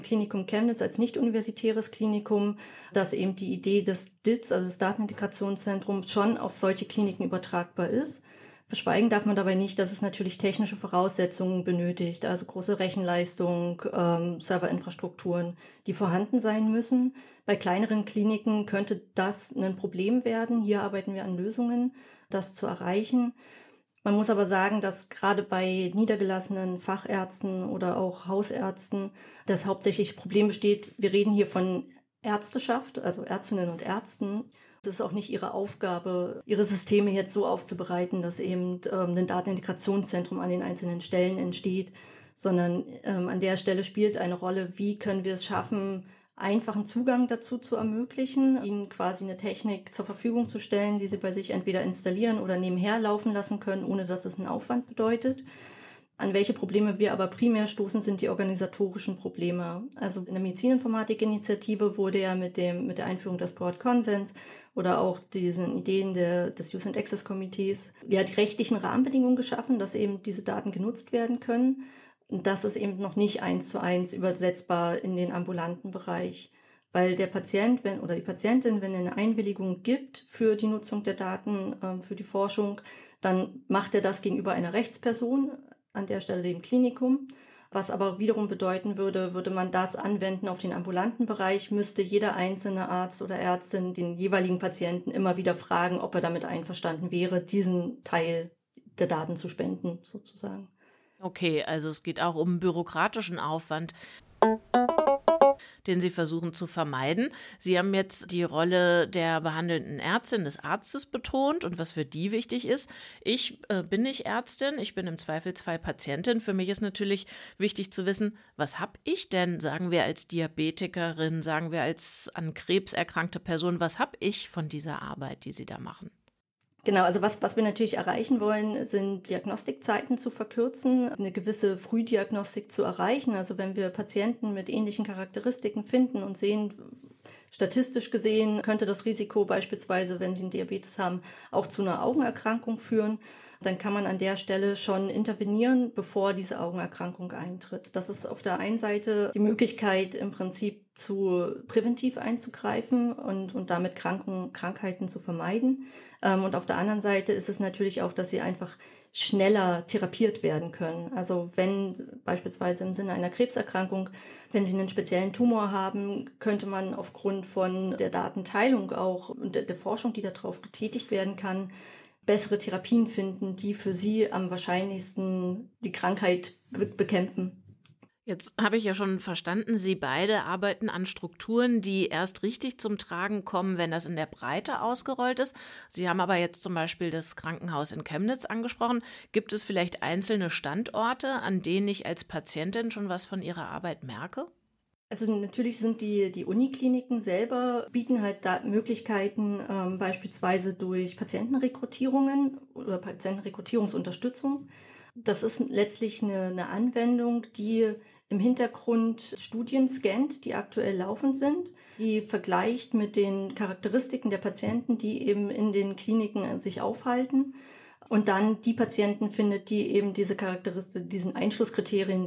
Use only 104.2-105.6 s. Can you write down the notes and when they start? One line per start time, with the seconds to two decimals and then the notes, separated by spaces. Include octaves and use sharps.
104.42 A3
104.74 B3
104.89 E4
104.98 D#4
105.07 C#4
105.28 E4
105.41 C#4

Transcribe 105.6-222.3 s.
den Sie versuchen zu vermeiden. Sie haben jetzt die Rolle der behandelnden Ärztin, des Arztes betont und was für die wichtig ist. Ich äh, bin nicht Ärztin, ich bin im Zweifelsfall Patientin. Für mich ist natürlich wichtig zu wissen, was habe ich denn, sagen wir als Diabetikerin, sagen wir als an Krebs erkrankte Person, was habe ich von dieser Arbeit, die Sie da machen? Genau, also was, was wir natürlich erreichen wollen, sind Diagnostikzeiten zu verkürzen, eine gewisse Frühdiagnostik zu erreichen. Also wenn wir Patienten mit ähnlichen Charakteristiken finden und sehen, statistisch gesehen könnte das Risiko beispielsweise, wenn sie einen Diabetes haben, auch zu einer Augenerkrankung führen, dann kann man an der Stelle schon intervenieren, bevor diese Augenerkrankung eintritt. Das ist auf der einen Seite die Möglichkeit, im Prinzip zu präventiv einzugreifen und, und damit Kranken, Krankheiten zu vermeiden. Ähm, und auf der anderen Seite ist es natürlich auch, dass sie einfach schneller therapiert werden können. Also wenn beispielsweise im Sinne einer Krebserkrankung, wenn sie einen speziellen Tumor haben, könnte man aufgrund von der Datenteilung auch und der, der Forschung, die darauf getätigt werden kann, bessere Therapien finden, die für sie am wahrscheinlichsten die Krankheit be bekämpfen. Jetzt habe ich ja schon verstanden, Sie beide arbeiten an Strukturen, die erst richtig zum Tragen kommen, wenn das in der Breite ausgerollt ist. Sie haben aber jetzt zum Beispiel das Krankenhaus in Chemnitz angesprochen. Gibt es vielleicht einzelne Standorte, an denen ich als Patientin schon was von Ihrer Arbeit merke? Also natürlich sind die, die Unikliniken selber bieten halt da Möglichkeiten, ähm, beispielsweise durch Patientenrekrutierungen oder Patientenrekrutierungsunterstützung. Das ist letztlich eine, eine Anwendung, die im Hintergrund Studien scannt, die aktuell laufend sind, die vergleicht mit den Charakteristiken der Patienten, die eben in den Kliniken sich aufhalten und dann die Patienten findet, die eben diese Charakteristik, diesen Einschlusskriterien